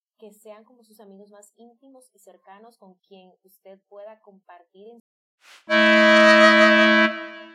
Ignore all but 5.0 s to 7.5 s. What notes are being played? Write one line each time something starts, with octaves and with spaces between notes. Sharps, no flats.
A3 E4 D#5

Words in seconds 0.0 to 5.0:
que sean como sus amigos más íntimos y cercanos con quien usted pueda compartir en